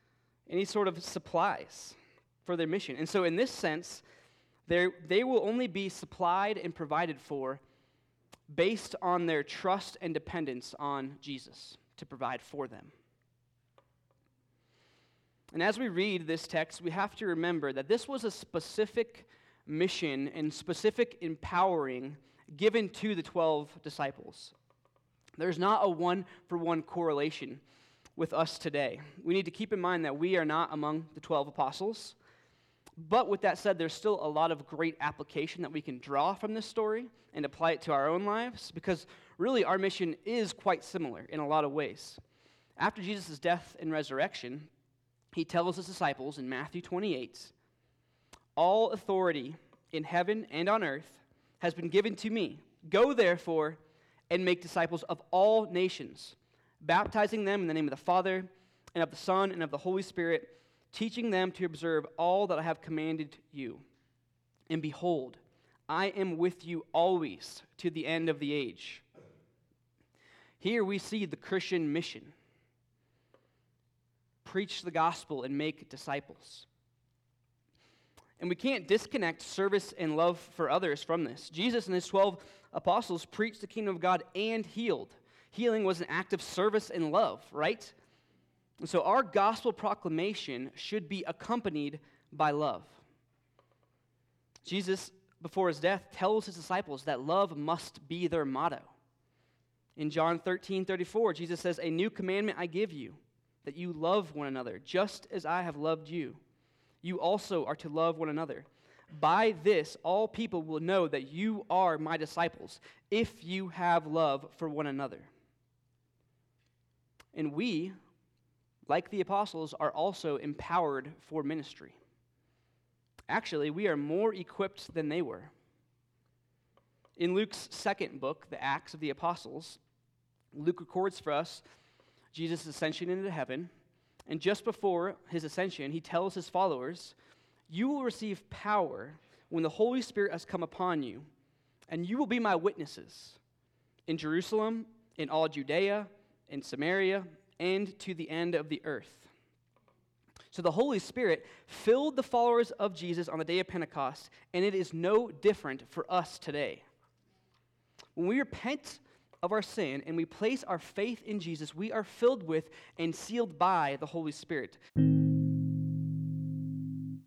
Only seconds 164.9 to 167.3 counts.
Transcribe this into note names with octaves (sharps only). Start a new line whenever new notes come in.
A2 D#3 C4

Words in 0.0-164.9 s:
any sort of supplies for their mission. And so, in this sense, they will only be supplied and provided for based on their trust and dependence on Jesus to provide for them. And as we read this text, we have to remember that this was a specific mission and specific empowering given to the 12 disciples. There's not a one for one correlation with us today. We need to keep in mind that we are not among the 12 apostles. But with that said, there's still a lot of great application that we can draw from this story and apply it to our own lives because really our mission is quite similar in a lot of ways. After Jesus' death and resurrection, he tells his disciples in Matthew 28 All authority in heaven and on earth has been given to me. Go therefore and make disciples of all nations, baptizing them in the name of the Father and of the Son and of the Holy Spirit teaching them to observe all that I have commanded you. And behold, I am with you always to the end of the age. Here we see the Christian mission preach the gospel and make disciples. And we can't disconnect service and love for others from this. Jesus and his 12 apostles preached the kingdom of God and healed. Healing was an act of service and love, right? And so our gospel proclamation should be accompanied by love. Jesus, before his death, tells his disciples that love must be their motto. In John 13 34, Jesus says, A new commandment I give you, that you love one another, just as I have loved you. You also are to love one another. By this, all people will know that you are my disciples, if you have love for one another. And we like the apostles, are also empowered for ministry. Actually, we are more equipped than they were. In Luke's second book, The Acts of the Apostles, Luke records for us Jesus' ascension into heaven. And just before his ascension, he tells his followers, You will receive power when the Holy Spirit has come upon you, and you will be my witnesses in Jerusalem, in all Judea, in Samaria, and to the end of the earth. So the Holy Spirit filled the followers of Jesus on the day of Pentecost, and it is no different for us today. When we repent of our sin and we place our faith in Jesus, we are filled with and sealed by the Holy Spirit.